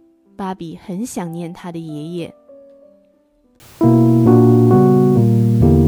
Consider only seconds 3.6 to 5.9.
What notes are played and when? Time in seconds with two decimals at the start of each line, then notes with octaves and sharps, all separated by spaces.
3.81 B2 A#3 E4
4.26 A#2 A#3 D4 F#4
4.71 C#3 G3 B3 F#4
5.15 A#2 G3 A#3
5.60 E2 D3 A#3 E4 G4